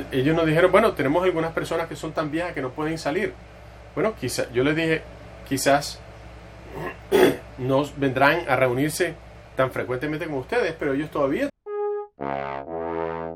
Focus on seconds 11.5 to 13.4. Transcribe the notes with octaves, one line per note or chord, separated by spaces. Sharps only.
G#4
C#2
E2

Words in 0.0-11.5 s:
ellos nos dijeron, bueno, tenemos algunas personas que son tan viejas que no pueden salir. Bueno, quizás, yo les dije, quizás nos vendrán a reunirse tan frecuentemente como ustedes, pero ellos todavía